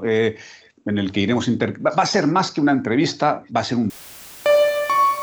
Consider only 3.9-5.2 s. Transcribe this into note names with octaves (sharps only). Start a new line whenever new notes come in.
D5
C#6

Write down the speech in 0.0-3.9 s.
Eh, en el que iremos va a ser más que una entrevista, va a ser un